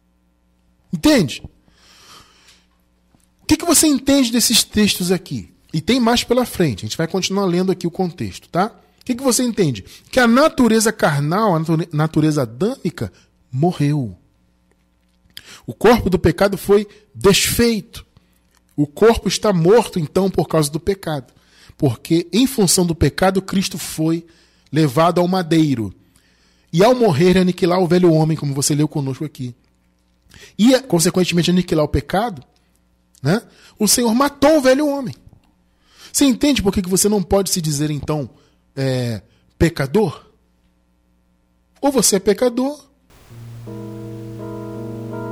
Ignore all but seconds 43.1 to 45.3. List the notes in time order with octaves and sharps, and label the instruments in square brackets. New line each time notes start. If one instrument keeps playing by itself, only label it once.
[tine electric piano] A#2
G#3 E4 A#4
A#2
G#3 E4 A#4
A#2
G#3 E4 A#4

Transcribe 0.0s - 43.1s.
Entende? O que, que você entende desses textos aqui? E tem mais pela frente, a gente vai continuar lendo aqui o contexto, tá? O que, que você entende? Que a natureza carnal, a natureza adâmica, morreu. O corpo do pecado foi desfeito. O corpo está morto, então, por causa do pecado. Porque, em função do pecado, Cristo foi levado ao madeiro. E ao morrer, aniquilar o velho homem, como você leu conosco aqui e, consequentemente, aniquilar o pecado, né? o Senhor matou o velho homem. Você entende por que você não pode se dizer, então, é, pecador? Ou você é pecador,